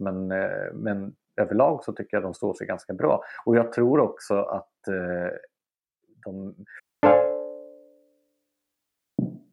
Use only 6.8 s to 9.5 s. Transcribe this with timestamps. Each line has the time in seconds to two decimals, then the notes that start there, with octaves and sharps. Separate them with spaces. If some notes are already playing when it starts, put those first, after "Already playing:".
7.03 D4 A4 C5 F5 G#5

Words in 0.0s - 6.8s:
Men, eh, men överlag så tycker jag de står sig ganska bra. Och jag tror också att, eh, de,